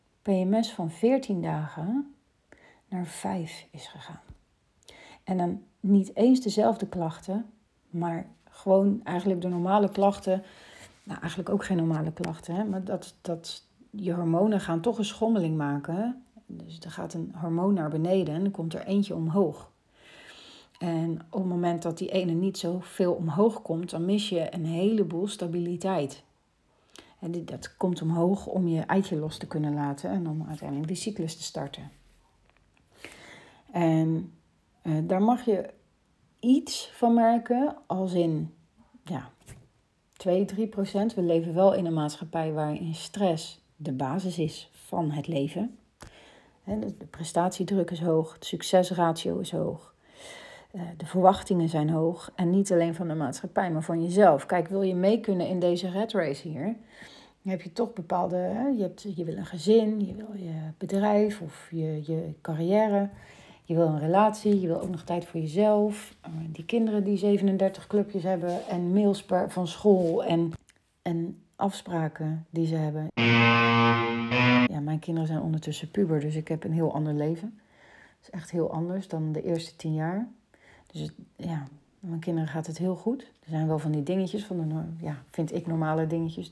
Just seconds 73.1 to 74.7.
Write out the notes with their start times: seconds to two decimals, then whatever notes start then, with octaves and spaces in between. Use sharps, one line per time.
73.18 A#2
74.31 B2